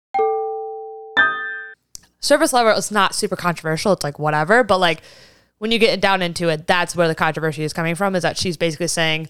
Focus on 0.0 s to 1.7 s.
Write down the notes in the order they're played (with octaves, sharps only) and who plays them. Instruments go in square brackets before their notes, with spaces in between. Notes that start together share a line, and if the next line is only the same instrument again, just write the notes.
[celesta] A4 G5
[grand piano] D#6 G6 A6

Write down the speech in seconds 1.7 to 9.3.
Surface level, it's not super controversial. It's like whatever. But like when you get down into it, that's where the controversy is coming from. Is that she's basically saying,